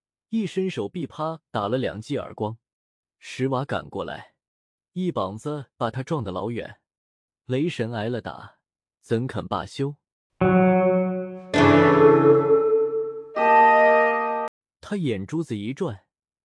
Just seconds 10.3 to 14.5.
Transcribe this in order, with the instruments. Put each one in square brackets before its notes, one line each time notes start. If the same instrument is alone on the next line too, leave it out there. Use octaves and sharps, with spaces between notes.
[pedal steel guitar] F#3
[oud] C#3 E3 D4 [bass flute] A4
[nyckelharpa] A#3 [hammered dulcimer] G4 A5 [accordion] D#5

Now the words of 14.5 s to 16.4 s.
他眼珠子一转，